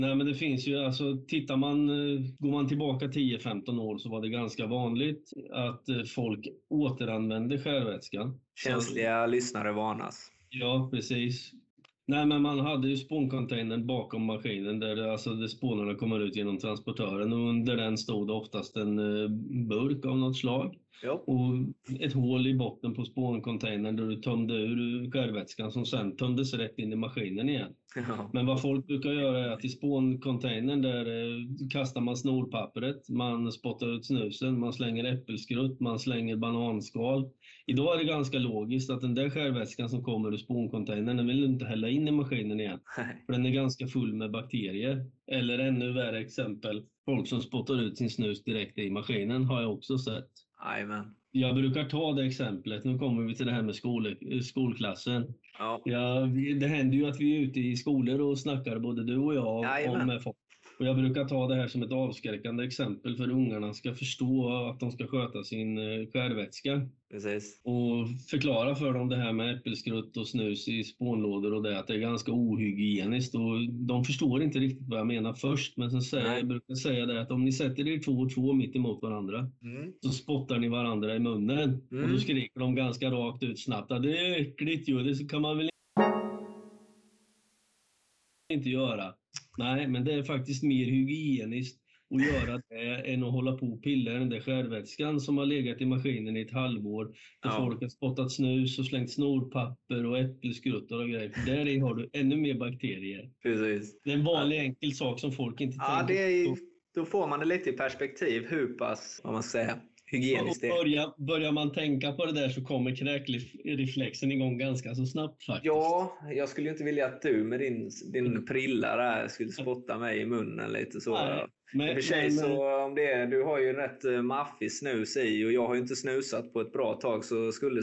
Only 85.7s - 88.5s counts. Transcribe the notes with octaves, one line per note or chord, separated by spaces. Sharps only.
G#3 A3 F#4 G#4 C#5 A#5